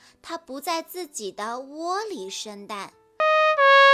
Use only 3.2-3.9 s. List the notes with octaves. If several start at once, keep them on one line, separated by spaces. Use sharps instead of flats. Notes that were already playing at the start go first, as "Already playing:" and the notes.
Already playing: D#5
C#5